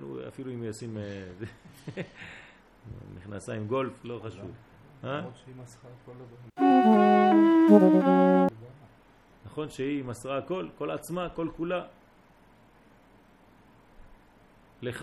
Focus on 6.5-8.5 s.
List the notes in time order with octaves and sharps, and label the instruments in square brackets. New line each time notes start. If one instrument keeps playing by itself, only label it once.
[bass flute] C#4 [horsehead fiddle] F#4
[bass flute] C4
A3
[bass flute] G#3 [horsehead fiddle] F#4
[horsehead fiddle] E4
[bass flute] G#3 [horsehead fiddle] D#4
[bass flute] F#3
F#3
[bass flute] F#3 [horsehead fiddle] C#4